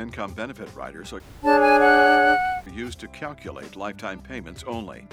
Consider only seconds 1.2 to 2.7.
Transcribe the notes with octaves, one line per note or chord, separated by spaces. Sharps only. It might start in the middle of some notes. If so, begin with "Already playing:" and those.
D4 G#4 C#5 A5
G#5
F#5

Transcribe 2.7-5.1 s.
used to calculate lifetime payments only